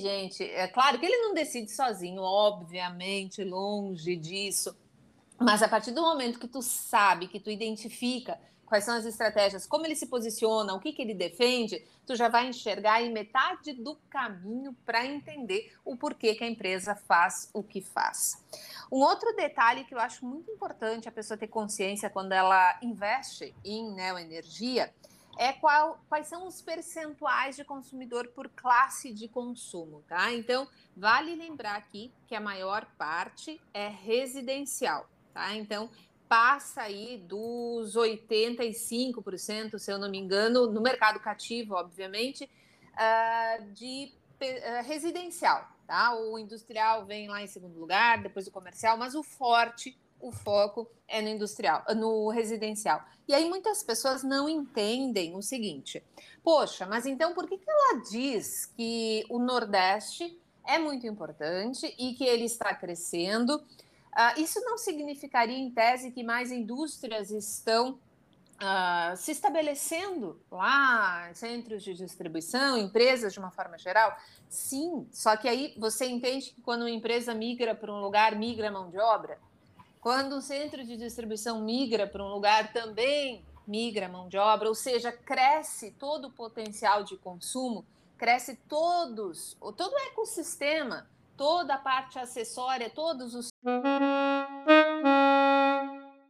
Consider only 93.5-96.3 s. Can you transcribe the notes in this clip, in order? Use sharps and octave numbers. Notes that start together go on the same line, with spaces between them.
B3
C#4
C#4
D#4
C#4